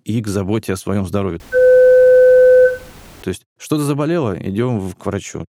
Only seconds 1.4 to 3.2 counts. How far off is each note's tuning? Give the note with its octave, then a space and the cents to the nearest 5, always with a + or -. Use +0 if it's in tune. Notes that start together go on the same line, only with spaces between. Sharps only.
B4 +45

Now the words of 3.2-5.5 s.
То есть что-то заболело, идем к врачу.